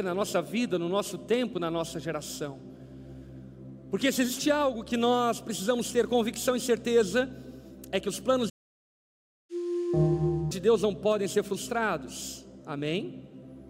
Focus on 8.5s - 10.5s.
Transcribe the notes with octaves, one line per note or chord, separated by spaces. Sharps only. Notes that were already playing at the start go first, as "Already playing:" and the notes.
F4
D2 D#3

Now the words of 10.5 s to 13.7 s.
de Deus não podem ser frustrados. Amém?